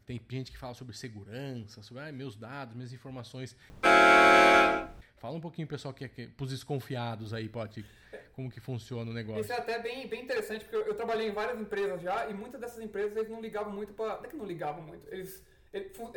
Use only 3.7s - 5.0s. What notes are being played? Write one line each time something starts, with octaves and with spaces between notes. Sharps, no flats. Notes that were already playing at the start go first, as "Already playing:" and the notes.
F#3 A3 C4 C#4 E4 F5